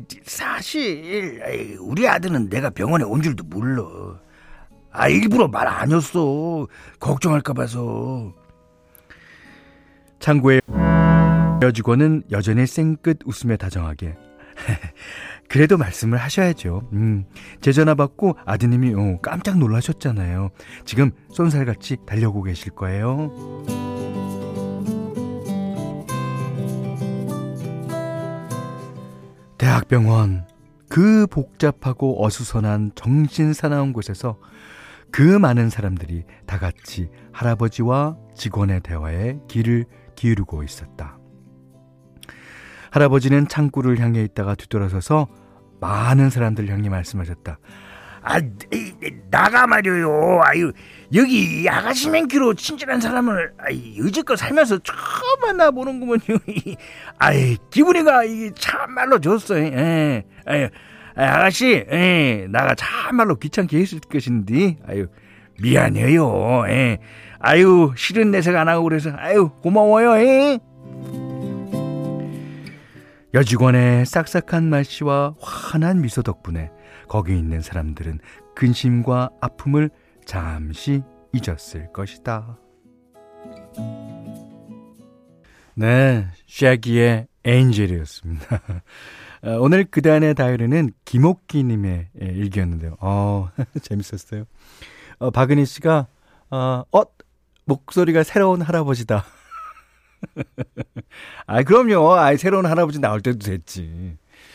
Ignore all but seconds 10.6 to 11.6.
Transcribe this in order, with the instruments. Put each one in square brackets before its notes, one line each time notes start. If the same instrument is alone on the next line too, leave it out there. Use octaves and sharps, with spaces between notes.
[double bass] C#2 E3